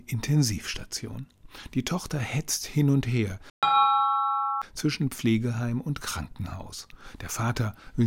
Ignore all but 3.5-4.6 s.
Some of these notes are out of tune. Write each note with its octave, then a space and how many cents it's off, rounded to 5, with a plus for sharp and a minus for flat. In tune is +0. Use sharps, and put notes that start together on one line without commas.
G#5 -10 C#6 +0 E6 +25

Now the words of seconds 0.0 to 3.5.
Intensivstation. Die Tochter hetzt hin und her